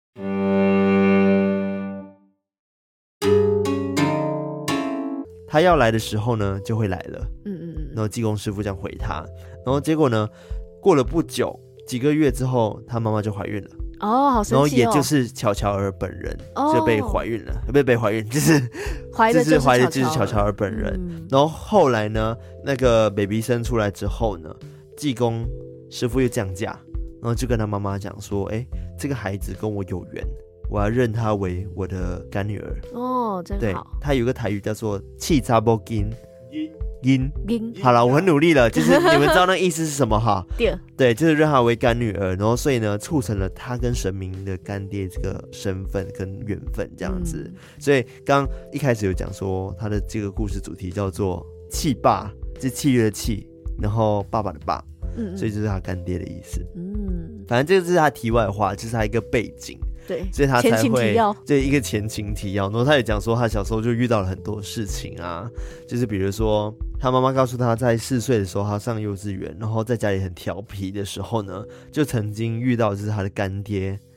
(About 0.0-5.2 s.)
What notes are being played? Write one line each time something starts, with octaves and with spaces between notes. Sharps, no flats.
G2 G3 D4
G2 G#4
C#4
D3 F3 D4 D#4
C4 C#4 E4 F4 A4